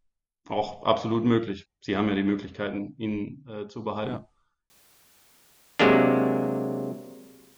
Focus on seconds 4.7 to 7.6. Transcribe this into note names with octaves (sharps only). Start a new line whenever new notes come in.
C3 F#3 G#3 A#3 D4